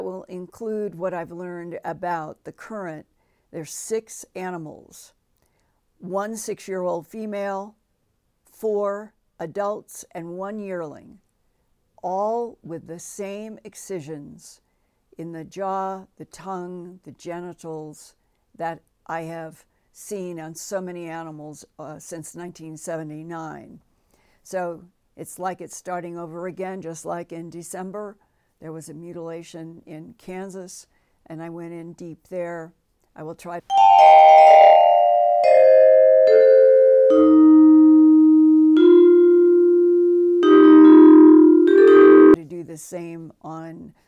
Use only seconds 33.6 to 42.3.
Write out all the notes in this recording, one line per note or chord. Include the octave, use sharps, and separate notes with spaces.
G5
F5 A5
D#5 G5
G5
F5
D#5
D5 F5
C5 D#5
A4 C5
D#4
F4
D#4 G4
D#4
F4
G4
A4
D#4 G4